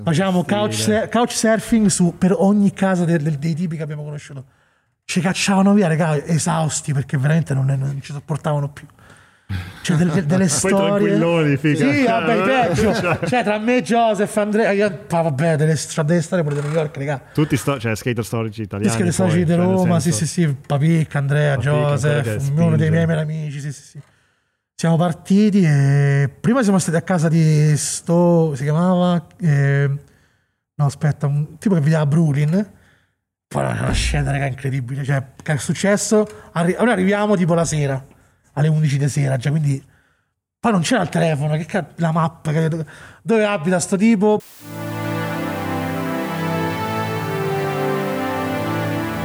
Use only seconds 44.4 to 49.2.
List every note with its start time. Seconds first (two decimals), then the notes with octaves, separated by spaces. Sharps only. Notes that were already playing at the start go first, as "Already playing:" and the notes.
44.58 A2 E3 D4
45.19 G2 E3 C4
45.50 C4
45.80 G2 E3 E4
46.11 A4
46.42 A2 E3
47.02 G2 D3 G4
47.33 C4
47.64 G2 D3 C4
47.94 D4
48.25 A2 E3
48.86 E2 E3 E4